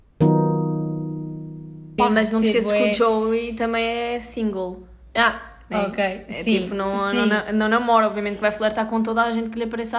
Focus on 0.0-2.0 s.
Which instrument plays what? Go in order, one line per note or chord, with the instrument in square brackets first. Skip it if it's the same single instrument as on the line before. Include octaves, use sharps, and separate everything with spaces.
[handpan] D#3 F#3 B3 D#4 F4